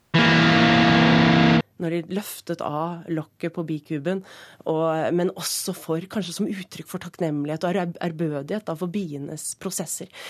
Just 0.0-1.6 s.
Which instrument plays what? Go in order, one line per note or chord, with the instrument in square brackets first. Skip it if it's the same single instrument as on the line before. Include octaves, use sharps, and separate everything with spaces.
[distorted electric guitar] E3 A#3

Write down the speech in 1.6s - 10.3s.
når de løftet av lokket på bikuben, og, men også for, kanskje som uttrykk for takknemlighet og ærbødighet for bienes prosesser.